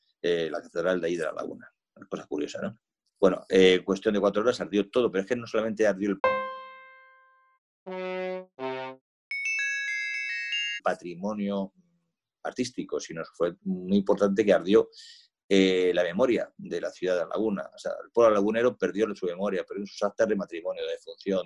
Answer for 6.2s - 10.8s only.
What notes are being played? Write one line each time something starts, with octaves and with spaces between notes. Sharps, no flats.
C5
F#3
C3
C#7
E7
G#6
C7
C#7
A#6
F7